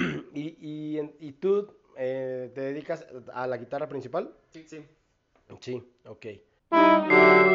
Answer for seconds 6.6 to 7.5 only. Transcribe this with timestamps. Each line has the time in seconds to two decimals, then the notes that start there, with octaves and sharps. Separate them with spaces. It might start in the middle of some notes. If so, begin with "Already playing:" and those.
6.73 G3 D#4 E4 D#5
7.10 D3 F#3 G4 E5 C7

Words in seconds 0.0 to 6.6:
¿y, y, y tú eh, te dedicas a la guitarra principal? Sí, sí. Sí, ok.